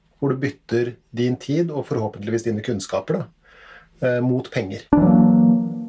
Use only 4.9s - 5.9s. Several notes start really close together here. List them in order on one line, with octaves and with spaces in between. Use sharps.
D4 E3 F#3 A#3